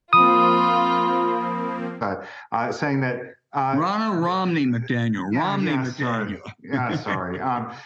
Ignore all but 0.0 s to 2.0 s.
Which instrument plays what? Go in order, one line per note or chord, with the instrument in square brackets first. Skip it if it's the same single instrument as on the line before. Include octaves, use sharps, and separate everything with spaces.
[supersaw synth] F3 A#3 C4 [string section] F4 [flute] B5 [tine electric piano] D#6